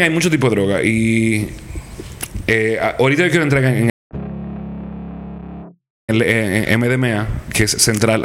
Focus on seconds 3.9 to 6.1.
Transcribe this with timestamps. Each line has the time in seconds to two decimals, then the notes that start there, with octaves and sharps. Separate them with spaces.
4.13 C#2 C#3 F3 G#3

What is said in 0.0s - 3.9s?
hay mucho tipo de droga y eh, ahorita yo quiero entrar en